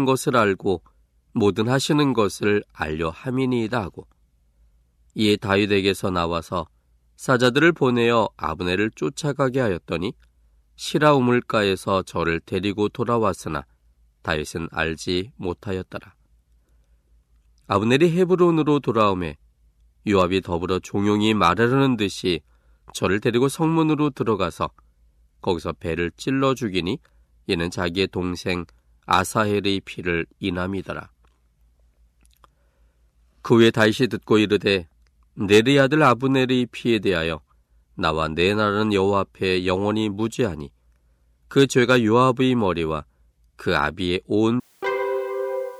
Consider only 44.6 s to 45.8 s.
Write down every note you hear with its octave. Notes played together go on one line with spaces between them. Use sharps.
G4 B4 C5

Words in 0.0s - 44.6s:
것을 알고 모든 하시는 것을 알려 함이니이다 하고 이에 다윗에게서 나와서 사자들을 보내어 아브넬을 쫓아가게 하였더니 시라 우물가에서 저를 데리고 돌아왔으나 다윗은 알지 못하였더라. 아브넬이 헤브론으로 돌아오매 요압이 더불어 종용이 말하려는 듯이 저를 데리고 성문으로 들어가서 거기서 배를 찔러 죽이니 이는 자기의 동생 아사헬의 피를 인함이더라. 그 후에 다윗이 듣고 이르되 네리 아들 아브넬의 피에 대하여 나와 내 나라는 여호와 앞에 영원히 무죄하니 그 죄가 요압의 머리와 그 아비의 온